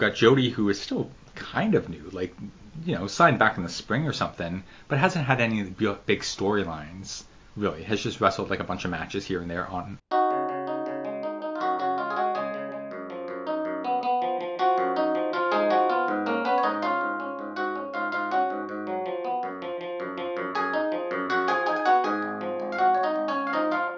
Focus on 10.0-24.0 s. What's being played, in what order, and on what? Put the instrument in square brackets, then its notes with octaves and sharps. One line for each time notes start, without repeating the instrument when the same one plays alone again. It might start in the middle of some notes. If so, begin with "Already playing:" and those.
[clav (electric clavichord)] D#4 F#4
C#3
C#3
D#4
C#3
G#3
D#4
D#4
F4
F#2 F#4
C#3 F#4
G#3 F4
G#4
G#3 F#4
C#3 G#3 G#4
C#3
G#3
F#2
F3
F#2
D#4
F#2
B3
B3
F3
F3
F3 F#4
F#2
D#4
F3
F3 F4
G#3 D#4 G#4
F3 F#4
B3 F4
G#2
A#3 C#4 A#4
B3 C#4 B4
C#5
G#2 D#4 D#5
C#4 F4 F5
G#2
C#4
G#2
G#2 F#4 F#5
C#4
G#2 F4 F5
G#2 F4 F5
C#4 F#4 F#5
G#2
G#2
F#3
F3
B3
F#2
F3
F3
F#2
F3
F#2
F#2 G#4 G#5
D#4
F3
F#2
F#2 F#4 F#5
F3 G#4 G#5
D#4 G#4 G#5
G#5
B3 F#4 F#5
G#2 G#4 G#5
G#1
F3
G#1
F5
G#1 F#4 F#5
G#1 C#5
D#4 D#5
G#1
C#4 C#5
G#1
F5
F3 D#4 D#5
F3 F4 F5